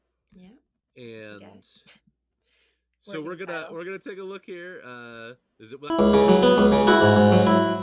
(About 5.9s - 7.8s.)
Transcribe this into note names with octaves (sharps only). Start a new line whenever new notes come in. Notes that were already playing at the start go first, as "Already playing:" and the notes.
Already playing: E4
C#2
C#3
F#3
B3
C#2
C#3
E4 F#4
G#2
G#2
F#3
E4